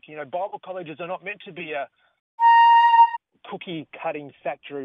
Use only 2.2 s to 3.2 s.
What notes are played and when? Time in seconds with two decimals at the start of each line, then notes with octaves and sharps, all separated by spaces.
2.40 A#5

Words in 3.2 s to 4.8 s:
cookie cutting factory.